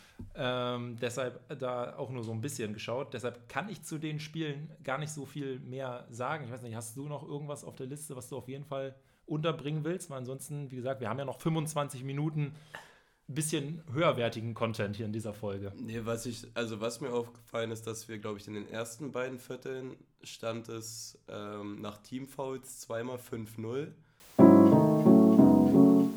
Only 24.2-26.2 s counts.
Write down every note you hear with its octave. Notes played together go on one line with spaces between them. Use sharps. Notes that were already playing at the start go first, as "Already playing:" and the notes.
G#2 F#3 C#4 E4
D#3 A3 D#4
A2 F#3 A3 C#4
F#2 C#3 G#3 B3 D#4
C#3 F#3 A3 C#4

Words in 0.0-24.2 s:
Ähm, deshalb da auch nur so ein bisschen geschaut. Deshalb kann ich zu den Spielen gar nicht so viel mehr sagen. Ich weiß nicht, hast du noch irgendwas auf der Liste, was du auf jeden Fall unterbringen willst? Weil ansonsten, wie gesagt, wir haben ja noch 25 Minuten bisschen höherwertigen Content hier in dieser Folge. Nee, was ich, also was mir aufgefallen ist, dass wir, glaube ich, in den ersten beiden Vierteln stand es ähm, nach Teamfouls zweimal 5-0.